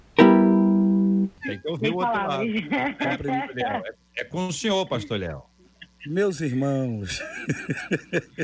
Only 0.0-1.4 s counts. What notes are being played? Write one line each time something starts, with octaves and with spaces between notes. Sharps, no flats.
G3 B3 E4 G4 A#4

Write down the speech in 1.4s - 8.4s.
Tem que ouvir o outro lado. É, é com o senhor, pastor Léo. Meus irmãos.